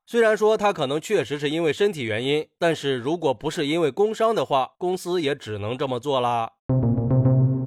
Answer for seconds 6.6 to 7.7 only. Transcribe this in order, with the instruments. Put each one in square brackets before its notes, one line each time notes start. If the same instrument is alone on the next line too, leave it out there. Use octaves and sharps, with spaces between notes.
[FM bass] C3
A#2
A#2
C3
C3